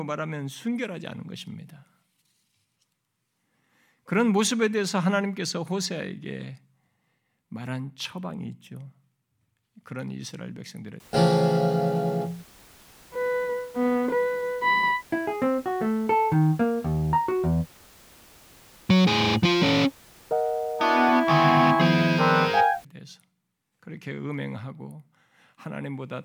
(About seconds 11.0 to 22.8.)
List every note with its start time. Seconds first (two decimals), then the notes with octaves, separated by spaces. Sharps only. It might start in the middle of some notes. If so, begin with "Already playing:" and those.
11.13 A2 C#3 E3 F3
13.14 B4
13.76 B3
14.11 B4
14.63 B5
15.12 E4
15.27 G#4
15.42 C4
15.66 F#4
15.81 A3
16.09 A4
16.32 D#3
16.59 A#3
16.84 D#2
17.13 A#5
17.28 F#4
17.44 E2
18.90 F#3
19.07 A2 G#4
19.43 F3 F4
19.63 C#4 A4
20.31 A#4 D#5 F#5
20.81 B3 D4 E4 F#4
21.28 C#2 D3 D#3 B3 C4 G#5 C#6
21.80 D#3 F3 B3 G#4 C5
22.19 C4 D4 A#4 B4
22.54 F5 G5 G#5